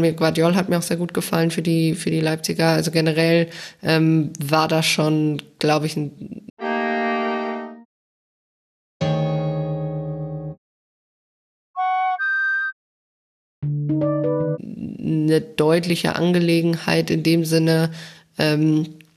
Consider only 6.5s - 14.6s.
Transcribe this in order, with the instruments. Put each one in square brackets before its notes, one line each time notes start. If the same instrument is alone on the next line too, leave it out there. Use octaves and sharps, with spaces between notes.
[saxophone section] A3 D#4 G4 [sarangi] A#3
[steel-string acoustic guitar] D2 D#3 G#4 C#5
[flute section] F#5 C#6
D#6 G6
[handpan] D3
D#4
D5
B4
D#3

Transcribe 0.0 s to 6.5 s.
mir Guardiol hat mir auch sehr gut gefallen für die, für die Leipziger. Also generell ähm, war das schon, glaube ich, ein,